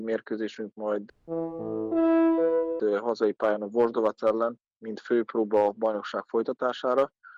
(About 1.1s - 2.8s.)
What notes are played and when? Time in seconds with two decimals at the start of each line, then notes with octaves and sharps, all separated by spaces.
1.28 E3
1.59 A2
1.92 E4
2.37 B4